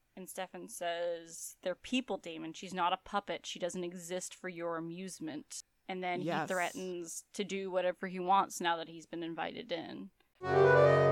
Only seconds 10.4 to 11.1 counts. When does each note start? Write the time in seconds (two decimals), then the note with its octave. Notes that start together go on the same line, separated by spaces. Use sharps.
10.43 F#2 C#3 F#3 F#4
10.53 G4
10.64 B4
10.74 D5
10.84 D#5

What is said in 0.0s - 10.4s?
And Stefan says, they're people, Damon. She's not a puppet. She doesn't exist for your amusement. And then Yes. he threatens to do whatever he wants now that he's been invited in.